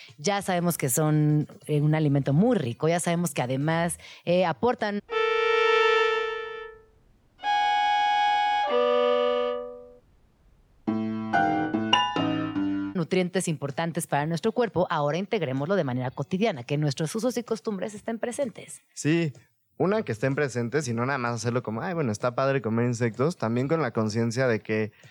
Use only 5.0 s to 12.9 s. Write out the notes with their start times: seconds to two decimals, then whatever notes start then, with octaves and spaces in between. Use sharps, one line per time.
5.12 A4 A#4
7.43 F#5 G#5
8.66 B3 D5
10.87 A2
11.33 E1 G#2 D#3 F5 G5 F#6
11.73 A2
11.92 G#5 B5 A6 F7
12.16 A1 D#4
12.55 G2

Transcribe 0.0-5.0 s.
ya sabemos que son eh, un alimento muy rico, ya sabemos que además eh, aportan